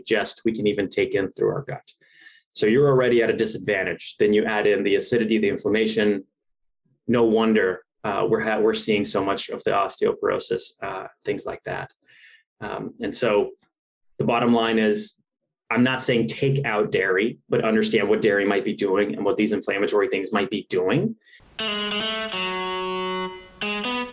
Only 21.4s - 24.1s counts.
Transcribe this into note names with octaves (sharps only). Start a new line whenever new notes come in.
A3
G#3
G#3
A3
F#3
G#3
B3